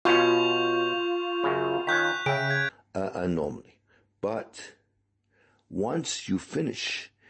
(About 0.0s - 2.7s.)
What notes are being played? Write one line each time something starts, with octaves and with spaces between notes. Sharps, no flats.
B2 C#4 F4 C#6 G6 F7
F#2 C#3
D#3 C#4 F#6 G6 B6
C#3 E5 G5 D7
G#6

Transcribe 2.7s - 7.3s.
uh, uh, normally. But once you finish